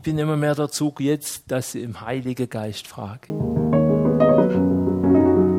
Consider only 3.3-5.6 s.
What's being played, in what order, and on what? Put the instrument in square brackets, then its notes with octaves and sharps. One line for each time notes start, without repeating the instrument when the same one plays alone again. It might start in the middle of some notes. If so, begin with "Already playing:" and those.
Already playing: [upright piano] D#3 G#3
D#2
D#2
D#3 C#5
G#3
B3
B3 D#5
C#5
F#3 B4
F#2
F#2
F#3
F#2 C#4
F#4
D#4
F#2
F#4
F#3